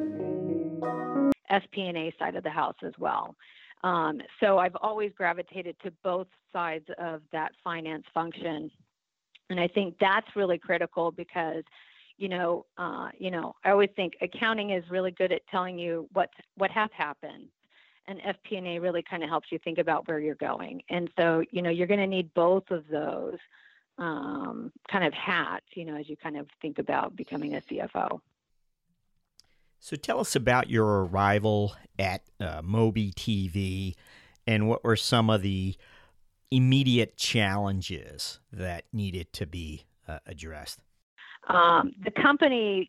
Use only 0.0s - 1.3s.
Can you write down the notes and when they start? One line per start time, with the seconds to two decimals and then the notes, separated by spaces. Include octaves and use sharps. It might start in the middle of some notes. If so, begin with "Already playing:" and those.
Already playing: G#2 D#4
0.15 D#3 F#3
0.49 E3
0.82 B3 F#4 B4 D#5
1.16 C#4